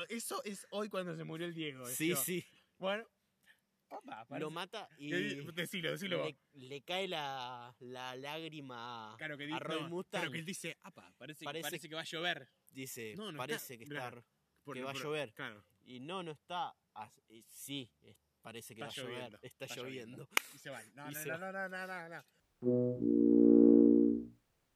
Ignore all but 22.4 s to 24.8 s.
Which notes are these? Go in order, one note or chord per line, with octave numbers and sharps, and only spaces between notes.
B2
A#1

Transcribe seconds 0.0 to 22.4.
Eso es hoy cuando se murió el Diego. Sí, sí, Bueno, papá, lo mata y Decilo, decilo. vos. le, le cae la, la lágrima Claro que, a Roy no, Mustang. claro que él dice, apa, parece, Parece- parece, que va a llover. Dice, No, no parece está- que está Por- Que va a llover. Claro, Y no, no está. as- eh, Sí, parece que está va a llover. Está, lloviendo. Y se van. No, no, no, va. no, no, no, no.